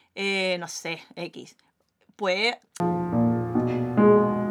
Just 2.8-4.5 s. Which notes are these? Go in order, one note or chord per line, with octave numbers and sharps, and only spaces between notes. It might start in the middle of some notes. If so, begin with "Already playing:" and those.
Already playing: F3
A#2
B2
G#3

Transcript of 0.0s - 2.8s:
eh, no sé, X, puede